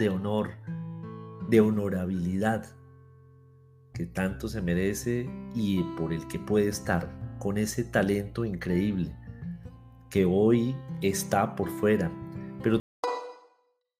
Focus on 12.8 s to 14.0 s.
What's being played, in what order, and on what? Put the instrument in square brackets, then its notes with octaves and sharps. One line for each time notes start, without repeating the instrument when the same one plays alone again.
[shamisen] B4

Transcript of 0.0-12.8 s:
de honor, de honorabilidad que tanto se merece y por el que puede estar con ese talento increíble que hoy está por fuera, pero